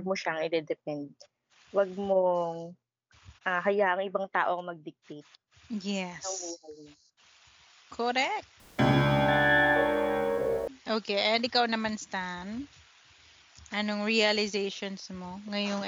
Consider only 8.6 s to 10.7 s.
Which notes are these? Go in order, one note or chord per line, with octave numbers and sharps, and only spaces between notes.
C#2 D4
F#5 G#6 A6
A#4 C#5
C2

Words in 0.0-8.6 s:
mo siyang i-depend. Wag mong ah, hayaang ibang tao ang mag-dictate Yes. Correct.